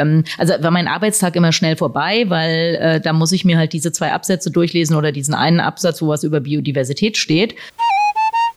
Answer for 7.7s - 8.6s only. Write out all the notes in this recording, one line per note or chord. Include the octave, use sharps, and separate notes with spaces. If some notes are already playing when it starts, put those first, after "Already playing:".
A#5
G5
G#5
A5
A#5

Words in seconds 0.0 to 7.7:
ähm, also war mein Arbeitstag immer schnell vorbei, weil äh, da muss ich mir halt diese zwei Absätze durchlesen oder diesen einen Absatz, wo was über Biodiversität steht,